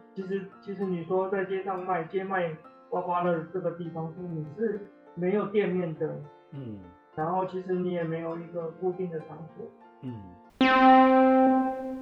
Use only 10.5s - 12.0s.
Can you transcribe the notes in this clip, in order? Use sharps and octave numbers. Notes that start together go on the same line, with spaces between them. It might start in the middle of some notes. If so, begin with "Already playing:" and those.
C4